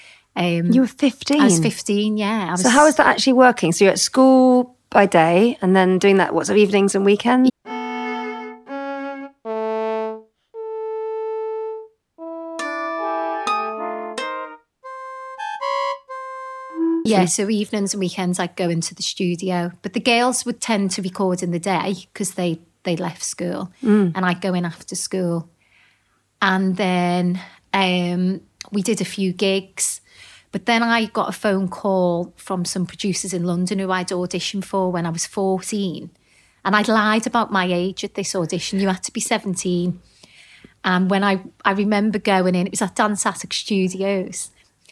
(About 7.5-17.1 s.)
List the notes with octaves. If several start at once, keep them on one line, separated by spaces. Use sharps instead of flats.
B3 A4
C#4
A3
A4
E4
D4 D5 D6
G4 A4 G#5
A3 D#6
D4 D#4 F4
D#4 A#4 C5 A#5
C5
G#5 A5 G6
C#5 B5 C6
C5
E4